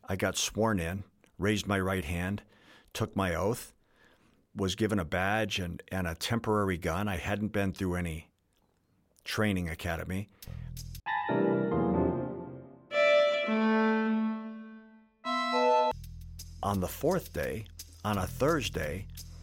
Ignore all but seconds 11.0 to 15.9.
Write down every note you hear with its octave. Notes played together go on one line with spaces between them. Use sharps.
G#5 A5 B5 A6 A#6
C3 E3 G3 A3 D4 A#4
E2 E3 F#3 A#3 G#4 C6
C3 F3 C4 D4
D5 E5
A3
B3 E5 F5 C6
B4 D#5 A5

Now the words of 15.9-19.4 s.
On the fourth day, on a Thursday,